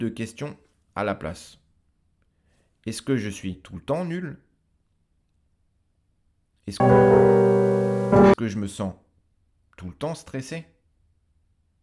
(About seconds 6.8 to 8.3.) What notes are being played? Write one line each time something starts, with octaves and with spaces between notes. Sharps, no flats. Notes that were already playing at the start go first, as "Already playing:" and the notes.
Already playing: B2 G3 C#5 G5
B4
A#4
A#2 G3